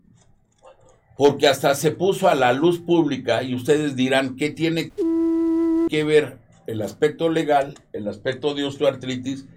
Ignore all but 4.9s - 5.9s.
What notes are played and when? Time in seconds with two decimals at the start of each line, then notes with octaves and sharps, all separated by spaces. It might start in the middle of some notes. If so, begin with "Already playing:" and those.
4.98 G#4
5.02 E4